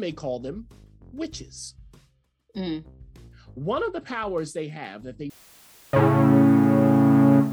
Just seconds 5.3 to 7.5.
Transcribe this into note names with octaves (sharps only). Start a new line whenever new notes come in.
A2 C#3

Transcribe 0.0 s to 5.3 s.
may call them witches. Mm. One of the powers they have that they